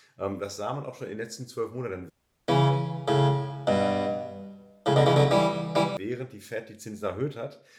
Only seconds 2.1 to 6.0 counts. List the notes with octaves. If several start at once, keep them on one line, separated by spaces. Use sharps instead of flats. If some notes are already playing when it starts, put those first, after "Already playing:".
C#3 E3
A2 C#3
G2 B2
A2 C#3
B2 D3
C#3 E3
D3 F#3
E3 G3
E3 G3